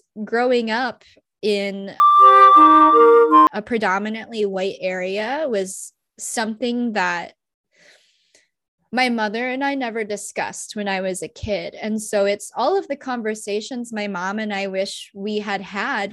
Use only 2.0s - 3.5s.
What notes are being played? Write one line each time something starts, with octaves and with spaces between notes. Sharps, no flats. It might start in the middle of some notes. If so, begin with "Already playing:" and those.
Already playing: D6
G4 C5
D#4
A#4
D#4 C6